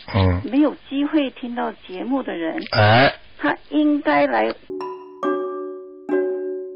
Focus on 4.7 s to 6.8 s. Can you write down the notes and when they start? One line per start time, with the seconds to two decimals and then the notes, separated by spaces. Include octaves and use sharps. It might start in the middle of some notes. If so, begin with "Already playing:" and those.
Already playing: D4 F#4
4.81 B5
5.23 D4 F#4 C#5 D6
6.09 D4 F#4 C#5